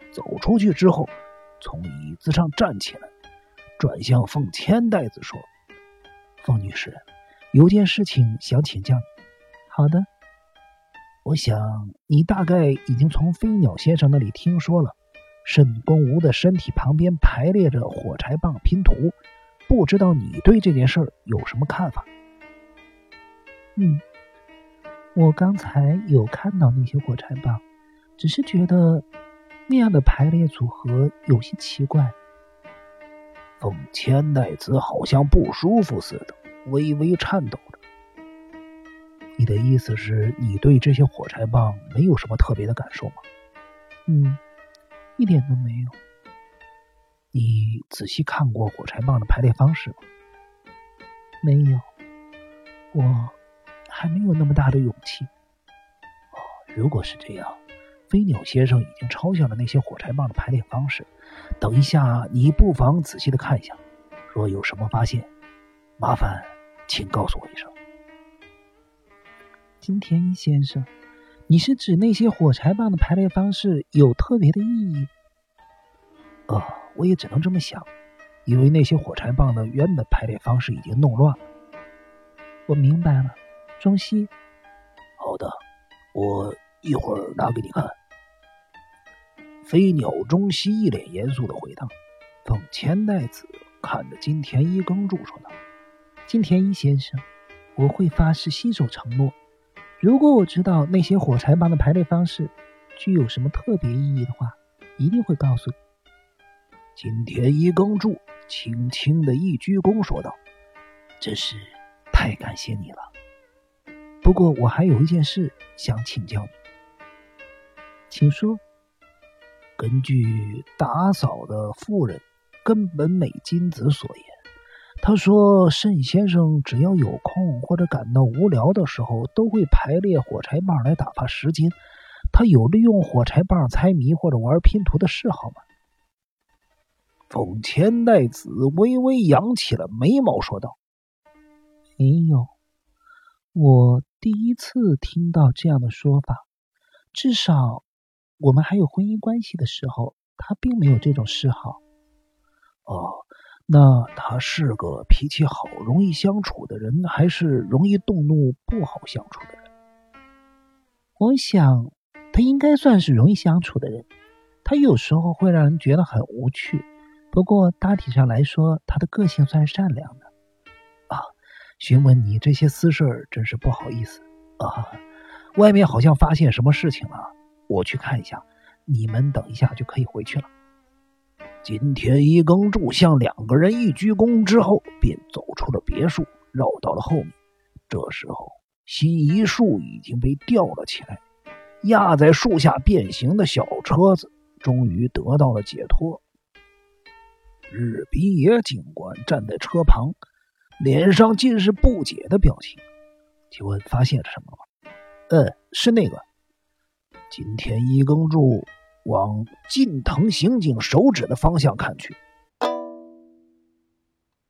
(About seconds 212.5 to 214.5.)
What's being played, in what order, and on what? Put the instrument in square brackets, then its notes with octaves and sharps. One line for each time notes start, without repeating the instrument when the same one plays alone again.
[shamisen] B3 E4 D5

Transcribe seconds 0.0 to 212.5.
走出去之后，从椅子上站起来，转向凤千代子说：“凤女士，有件事情想请教你。好的，我想你大概已经从飞鸟先生那里听说了，沈公吾的身体旁边排列着火柴棒拼图，不知道你对这件事有什么看法？”嗯，我刚才有看到那些火柴棒，只是觉得那样的排列组合有些奇怪。凤千代子好像不舒服似的，微微颤抖着。你的意思是你对这些火柴棒没有什么特别的感受吗？嗯，一点都没有。你仔细看过火柴棒的排列方式吗？没有，我。还没有那么大的勇气。哦，如果是这样，飞鸟先生已经抄下了那些火柴棒的排列方式。等一下，你不妨仔细的看一下，若有什么发现，麻烦请告诉我一声。金田一先生，你是指那些火柴棒的排列方式有特别的意义？呃，我也只能这么想，因为那些火柴棒的原本排列方式已经弄乱了。我明白了。中西，好的，我一会儿拿给你看。飞鸟中西一脸严肃的回答。凤千代子看着金田一耕助说道：“金田一先生，我会发誓信守承诺。如果我知道那些火柴棒的排列方式具有什么特别意义的话，一定会告诉你。”金田一耕助轻轻的一鞠躬说道：“真是太感谢你了。”不过我还有一件事想请教你，请说。根据打扫的妇人根本美金子所言，他说慎先生只要有空或者感到无聊的时候，都会排列火柴棒来打发时间。他有利用火柴棒猜谜或者玩拼图的嗜好吗？凤千代子微微扬起了眉毛，说道：“没有，我。”第一次听到这样的说法，至少我们还有婚姻关系的时候，他并没有这种嗜好。哦，那他是个脾气好、容易相处的人，还是容易动怒、不好相处的人？我想他应该算是容易相处的人。他有时候会让人觉得很无趣，不过大体上来说，他的个性算善良的。询问你这些私事真是不好意思啊！外面好像发现什么事情了，我去看一下。你们等一下就可以回去了。金田一耕助向两个人一鞠躬之后，便走出了别墅，绕到了后面。这时候，新一树已经被吊了起来，压在树下变形的小车子终于得到了解脱。日比野警官站在车旁。脸上尽是不解的表情，请问发现了什么吗？嗯，是那个。金田一耕助往近藤刑警手指的方向看去，